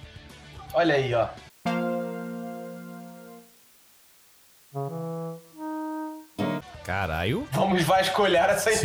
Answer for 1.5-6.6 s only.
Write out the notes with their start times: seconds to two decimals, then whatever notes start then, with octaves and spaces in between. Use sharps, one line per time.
1.65 F3 A#3 C5 F5
4.74 C#3
4.89 E3
5.54 D#4
6.39 D3 F#3 A#3 D#4